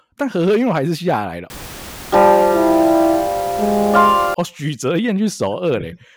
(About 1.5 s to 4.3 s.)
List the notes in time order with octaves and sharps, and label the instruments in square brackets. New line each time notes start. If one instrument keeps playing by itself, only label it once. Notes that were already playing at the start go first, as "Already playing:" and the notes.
[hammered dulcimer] F3 G3
[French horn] E4
G#3
[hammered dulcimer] D5 F5 C6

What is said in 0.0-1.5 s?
但何何用还是下来了。